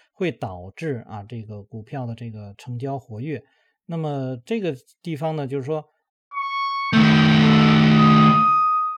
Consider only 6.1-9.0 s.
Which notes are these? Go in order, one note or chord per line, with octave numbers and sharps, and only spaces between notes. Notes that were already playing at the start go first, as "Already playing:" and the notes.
C#6
D#3 A3 G6
A4
D#6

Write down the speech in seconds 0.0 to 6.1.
会导致啊这个股票的这个成交活跃。那么这个地方呢，就是说，